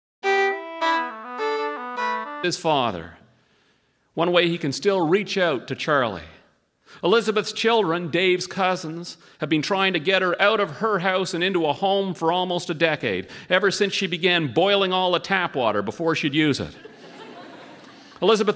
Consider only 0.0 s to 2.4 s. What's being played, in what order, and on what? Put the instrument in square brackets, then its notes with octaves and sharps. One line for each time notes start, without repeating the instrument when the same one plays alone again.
[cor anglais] B3 [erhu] G4
[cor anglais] E4
[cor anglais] D4 [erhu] E4
[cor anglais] B3
A3
B3
[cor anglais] D4 [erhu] A4
[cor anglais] D4
B3
[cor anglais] A3 [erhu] B4
[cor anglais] D4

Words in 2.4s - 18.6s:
his father, one way he can still reach out to Charlie. Elizabeth's children, Dave's cousins, have been trying to get her out of her house and into a home for almost a decade, ever since she began boiling all the tap water before she'd use it. Elizabeth